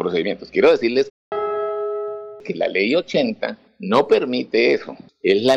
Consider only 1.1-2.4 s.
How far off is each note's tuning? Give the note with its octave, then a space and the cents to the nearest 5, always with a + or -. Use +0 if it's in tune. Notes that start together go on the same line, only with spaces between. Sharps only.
G#4 +0 E5 -25